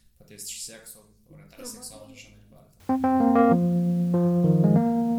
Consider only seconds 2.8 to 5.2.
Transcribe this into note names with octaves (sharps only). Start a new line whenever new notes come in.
C4
C4
A#3
A#3
F3
F3
D#3
G#3
A#3